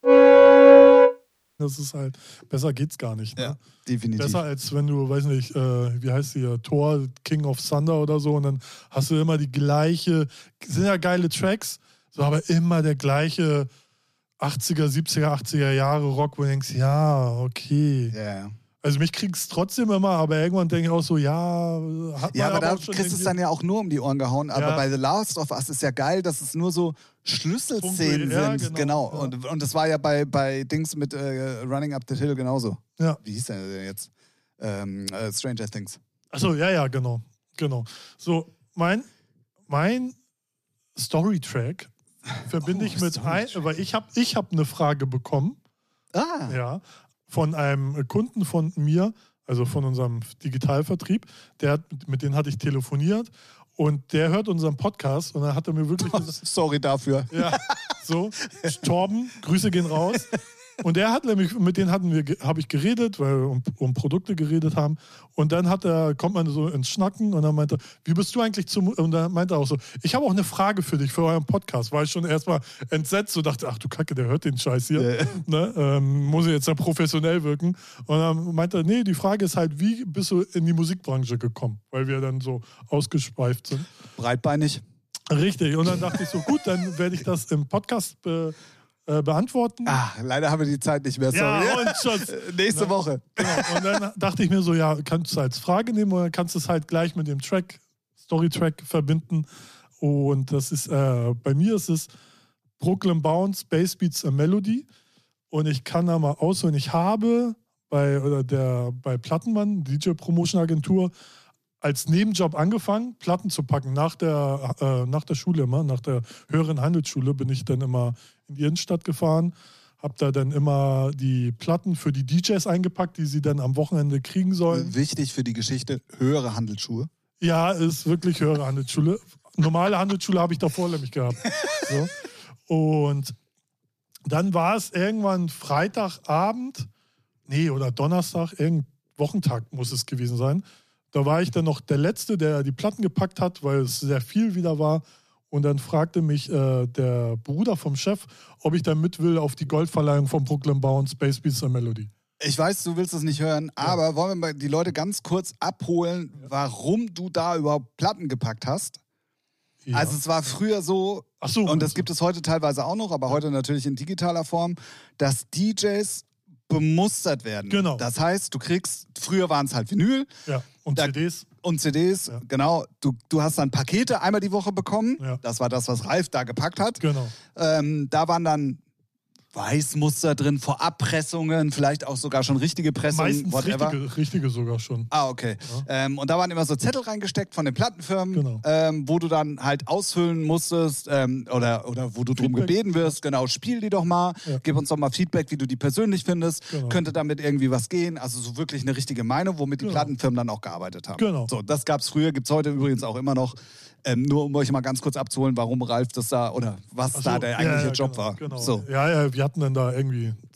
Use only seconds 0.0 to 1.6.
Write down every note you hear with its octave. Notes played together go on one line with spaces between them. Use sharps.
C#4 B4 C#5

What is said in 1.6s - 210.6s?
Das ist halt, besser geht's gar nicht. Ne? Ja, definitiv. Besser als wenn du, weiß nicht, äh, wie heißt die, hier, Thor, King of Thunder oder so, und dann hast du immer die gleiche, sind ja geile Tracks, so aber immer der gleiche 80er, 70er, 80er Jahre Rock, wo du denkst, ja, okay. Ja. Also mich kriegst trotzdem immer, aber irgendwann denke ich auch so, ja, hat man Ja, aber da auch schon kriegst du es dann ja auch nur um die Ohren gehauen. Aber Ja. bei The Last of Us ist ja geil, dass es nur so Schlüsselszenen ja, sind. genau, Genau. ja. Und, und das war ja bei, bei Dings mit äh, Running Up the Hill genauso. Ja. Wie hieß der denn jetzt? Ähm, äh, Stranger Things. Achso, ja, ja, genau. Genau. So, mein, mein Storytrack verbinde Oh, ich mit ein, Storytrack. weil ich habe ich hab eine Frage bekommen, Ah, ja, von einem Kunden von mir, also von unserem Digitalvertrieb, der hat, mit dem hatte ich telefoniert und der hört unseren Podcast und dann hat er mir wirklich sorry dafür. ja, so, Torben, Grüße gehen raus. Und der hat nämlich, mit denen hatten wir, habe ich geredet, weil wir um, um, Produkte geredet haben. Und dann hat er, kommt man so ins Schnacken und dann meinte er, wie bist du eigentlich zum, und dann meinte er auch so, ich habe auch eine Frage für dich, für euren Podcast. War ich schon erstmal entsetzt und dachte, ach du Kacke, der hört den Scheiß hier. Ja. Ne? Ähm, muss ich jetzt ja professionell wirken. Und dann meinte er, nee, die Frage ist halt, wie bist du in die Musikbranche gekommen? Weil wir dann so ausgespeift sind. Breitbeinig. Richtig. Und dann dachte ich so, gut, dann werde ich das im Podcast be äh, beantworten. Ah, leider haben wir die Zeit nicht mehr. Sorry. Ja, und schon. Nächste Na, Woche. Genau. Und dann dachte ich mir so, ja, kannst du als Frage nehmen oder kannst du es halt gleich mit dem Track, Story-Track verbinden. Und das ist, äh, bei mir ist es Brooklyn Bounce, Bass Beats a Melody. Und ich kann da mal ausholen. Ich habe bei, oder der, bei Plattenmann, DJ Promotion Agentur, als Nebenjob angefangen, Platten zu packen. Nach der, äh, nach der Schule immer, nach der höheren Handelsschule bin ich dann immer in die Innenstadt gefahren, habe da dann immer die Platten für die DJs eingepackt, die sie dann am Wochenende kriegen sollen. Wichtig für die Geschichte, höhere Handelsschule. Ja, ist wirklich höhere Handelsschule. Normale Handelsschule habe ich davor nämlich gehabt. So. Und dann war es irgendwann Freitagabend, nee, oder Donnerstag, irgendein Wochentag muss es gewesen sein da war ich dann noch der Letzte, der die Platten gepackt hat, weil es sehr viel wieder war. Und dann fragte mich äh, der Bruder vom Chef, ob ich da mit will auf die Goldverleihung von Brooklyn Bounce, Space Beats and Melody. Ich weiß, du willst es nicht hören, ja. aber wollen wir mal die Leute ganz kurz abholen, ja. warum du da überhaupt Platten gepackt hast? Ja. Also es war früher so, so und das gibt es heute teilweise auch noch, aber heute natürlich in digitaler Form, dass DJs bemustert werden. Genau. Das heißt, du kriegst, früher waren es halt Vinyl. Ja, und da, CDs. Und CDs, ja. genau. Du, du hast dann Pakete einmal die Woche bekommen. Ja. Das war das, was Ralf da gepackt hat. Genau. Ähm, da waren dann Weißmuster drin, Vorabpressungen, vielleicht auch sogar schon richtige Pressungen. Meistens whatever. Richtige, richtige sogar schon. Ah, okay. Ja. Ähm, und da waren immer so Zettel reingesteckt von den Plattenfirmen, genau. ähm, wo du dann halt ausfüllen musstest ähm, oder, oder wo du Feedback. drum gebeten wirst. Genau, spiel die doch mal, ja. gib uns doch mal Feedback, wie du die persönlich findest. Genau. Könnte damit irgendwie was gehen? Also so wirklich eine richtige Meinung, womit die genau. Plattenfirmen dann auch gearbeitet haben. Genau. So, das gab es früher, gibt es heute übrigens auch immer noch. Ähm, nur um euch mal ganz kurz abzuholen, warum Ralf das da oder was so, da der eigentliche ja, Job genau, war. Genau. So. Ja, ja, wir hatten dann da irgendwie,